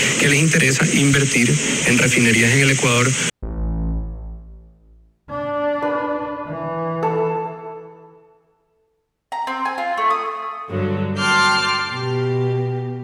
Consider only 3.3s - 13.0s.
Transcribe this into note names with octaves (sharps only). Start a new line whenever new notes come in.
A1
D4
B4
E3
A4
A#5
C4
G#5
F4
A3
D#6
G2 D3 F#3
G5 A5 C6 D6 F6 G6
B2 G4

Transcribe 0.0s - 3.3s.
que les interesa invertir en refinerías en el Ecuador,